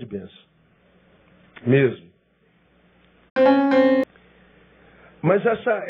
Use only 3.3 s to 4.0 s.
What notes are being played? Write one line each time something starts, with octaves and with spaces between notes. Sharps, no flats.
C4
C#4
C4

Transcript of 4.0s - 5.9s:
Mas essa,